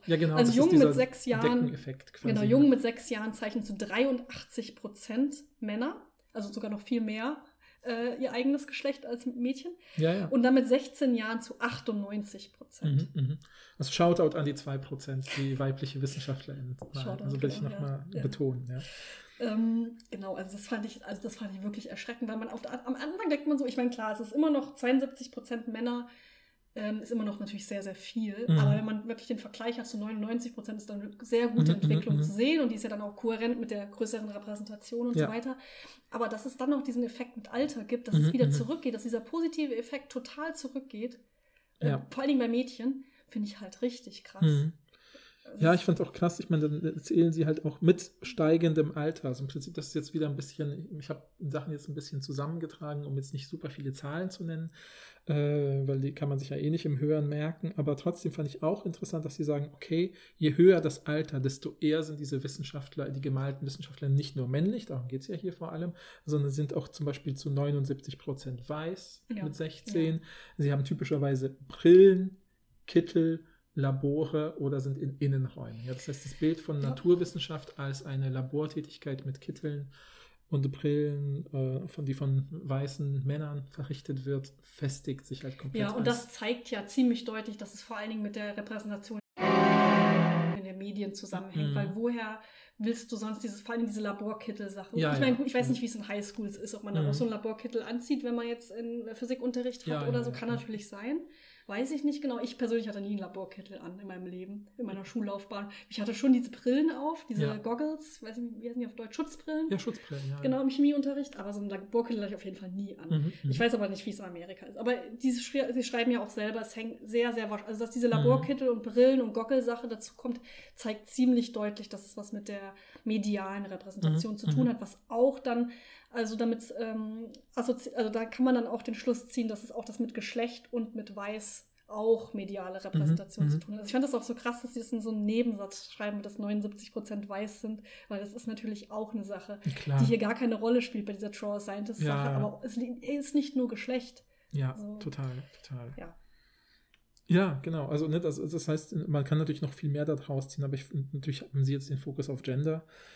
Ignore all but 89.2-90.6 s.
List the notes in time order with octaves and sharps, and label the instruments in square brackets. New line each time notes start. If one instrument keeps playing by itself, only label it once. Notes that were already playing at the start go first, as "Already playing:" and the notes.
[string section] E3 F3 [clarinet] G#3 [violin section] C#4 F#4 G4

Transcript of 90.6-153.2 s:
in den Medien zusammenhängt, Mhm. weil woher willst du sonst dieses, vor allem diese Laborkittel-Sachen? Ja, ich meine, ja. gut, ich weiß Mhm. nicht, wie es in Highschools ist, ob man da Mhm. auch so einen Laborkittel anzieht, wenn man jetzt in Physikunterricht hat Ja, oder so, kann natürlich sein. Weiß ich nicht genau. Ich persönlich hatte nie einen Laborkittel an in meinem Leben, in meiner Schullaufbahn. Ich hatte schon diese Brillen auf, diese. Goggles, weiß nicht, wie heißen die auf Deutsch? Schutzbrillen. ja, Schutzbrillen, ja. Genau, im Chemieunterricht, aber so einen Laborkittel hatte ich auf jeden Fall nie an. Mhm, mhm. Ich weiß aber nicht, wie es in Amerika ist. Aber diese, sie schreiben ja auch selber, es hängt sehr, sehr wahrscheinlich, also dass diese Mhm. Laborkittel und Brillen und Goggelsache dazu kommt, zeigt ziemlich deutlich, dass es was mit der medialen Repräsentation Mhm, zu tun mhm. hat, was auch dann, also damit, ähm, assozi also da kann man dann auch den Schluss ziehen, dass es auch das mit Geschlecht und mit Weiß auch mediale Repräsentation Mhm, zu mhm. tun hat. Also ich fand das auch so krass, dass sie das in so einem Nebensatz schreiben, dass 79 Prozent weiß sind, weil das ist natürlich auch eine Sache Klar. die hier gar keine Rolle spielt bei dieser Troll Scientist Sache, Ja. aber es ist nicht nur Geschlecht. Ja, So. total, total. Ja. Ja, genau. Also ne, das, das heißt, man kann natürlich noch viel mehr daraus ziehen, aber ich finde, natürlich haben sie jetzt den Fokus auf Gender.